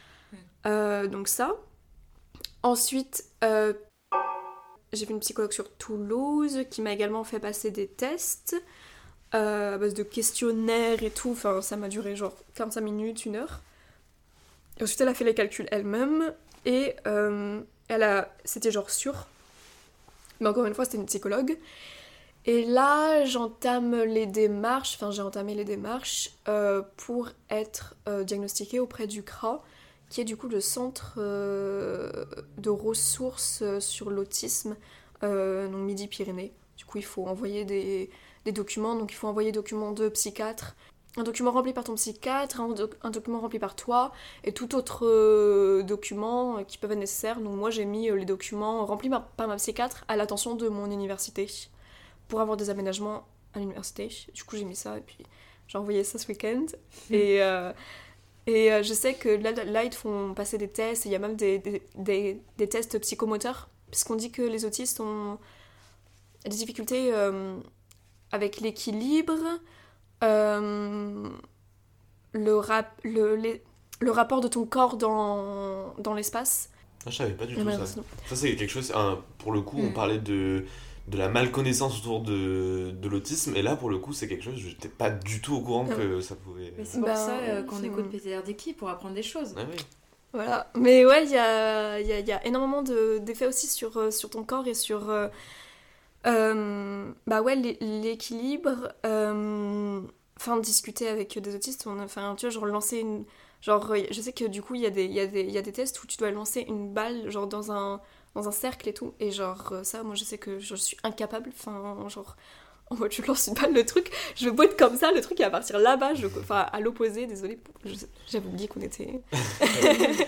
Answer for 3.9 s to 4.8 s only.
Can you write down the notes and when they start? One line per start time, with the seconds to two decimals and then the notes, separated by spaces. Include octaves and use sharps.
4.12 F#4 C#5 G5 A5 A#5 D6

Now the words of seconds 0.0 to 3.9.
Euh, donc, ça. Ensuite, euh,